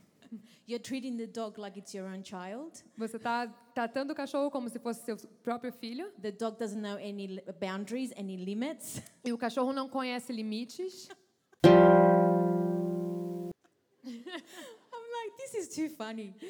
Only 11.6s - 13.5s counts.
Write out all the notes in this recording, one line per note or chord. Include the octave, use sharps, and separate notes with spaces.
F3 G3